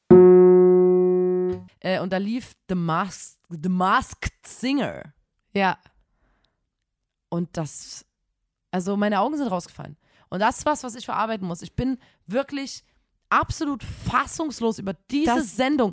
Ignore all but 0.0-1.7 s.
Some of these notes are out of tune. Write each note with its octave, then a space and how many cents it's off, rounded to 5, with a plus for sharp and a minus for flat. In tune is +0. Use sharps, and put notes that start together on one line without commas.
F#3 -30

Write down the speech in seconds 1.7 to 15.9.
äh, und da lief The Masked, The Masked Singer Ja. Und das, also meine Augen sind rausgefallen und das ist was, was ich verarbeiten muss. Ich bin wirklich absolut fassungslos über diese Das- Sendung.